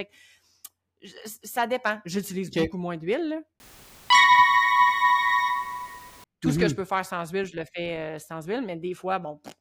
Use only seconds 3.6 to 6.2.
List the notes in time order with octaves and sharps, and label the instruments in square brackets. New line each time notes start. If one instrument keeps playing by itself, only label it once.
[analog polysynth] B5 C#6 A#6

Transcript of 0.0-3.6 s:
Fait que, ça dépend. J'utilise beaucoup moins d'huile,